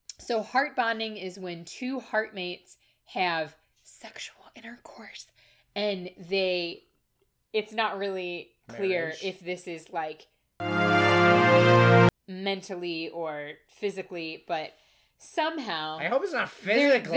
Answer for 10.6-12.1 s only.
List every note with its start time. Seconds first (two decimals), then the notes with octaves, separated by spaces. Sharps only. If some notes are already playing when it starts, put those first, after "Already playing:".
Already playing: G#2 F3 F5
10.79 D5
11.08 A#2 F3 C5
11.68 A#2 F3 A#4